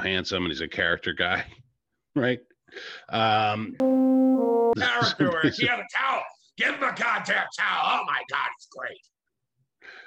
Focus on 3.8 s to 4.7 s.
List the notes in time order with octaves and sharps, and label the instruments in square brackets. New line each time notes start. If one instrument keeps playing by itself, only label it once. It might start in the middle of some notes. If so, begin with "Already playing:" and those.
Already playing: [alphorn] C4
A#3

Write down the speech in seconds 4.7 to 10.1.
character work. He had a towel. Give him a goddamn towel. Oh my god, it's great.